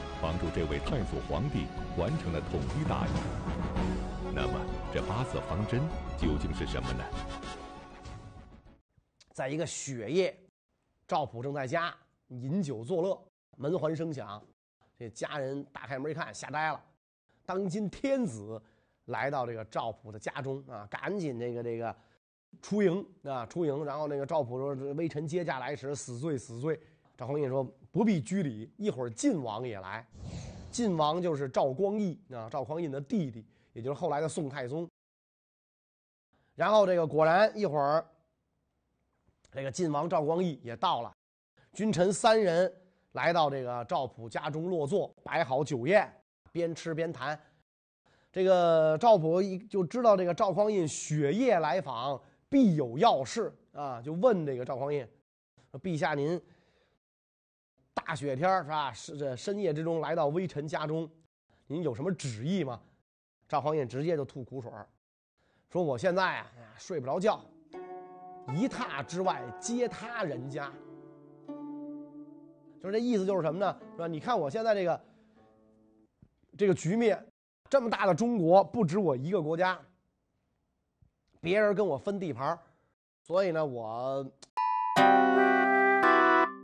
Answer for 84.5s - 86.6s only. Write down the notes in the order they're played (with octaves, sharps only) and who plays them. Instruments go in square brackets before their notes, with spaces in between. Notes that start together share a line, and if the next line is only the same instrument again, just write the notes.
[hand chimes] A5 B5
[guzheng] G3 C4 D#5 [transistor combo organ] F#4 [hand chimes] F5
[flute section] G4 E5
[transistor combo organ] E4 F#4 B4 [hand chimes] C6 D6 A6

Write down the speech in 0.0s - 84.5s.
帮助这位太祖皇帝完成了统一大业。那么，这八字方针？究竟是什么呢？在一个雪夜，赵普正在家饮酒作乐，门环声响，这家人打开门一看，吓呆了。当今天子来到这个赵普的家中啊，赶紧这个这个出营啊，出营。然后那个赵普说：“微臣接驾来迟，死罪死罪。”赵匡胤说：“不必拘礼，一会儿晋王也来。晋王就是赵光义啊，赵匡胤的弟弟。”也就是后来的宋太宗。然后这个果然一会儿，这个晋王赵光义也到了，君臣三人来到这个赵普家中落座，摆好酒宴，边吃边谈。这个赵普一就知道这个赵匡胤雪夜来访，必有要事啊，就问这个赵匡胤：“陛下您大雪天是吧？是这深夜之中来到微臣家中，您有什么旨意吗？”赵匡胤直接就吐苦水说：“我现在啊睡不着觉，一榻之外皆他人家。”就是这意思，就是什么呢？是吧？你看我现在这个这个局面。这么大的中国，不止我一个国家，别人跟我分地盘所以呢，我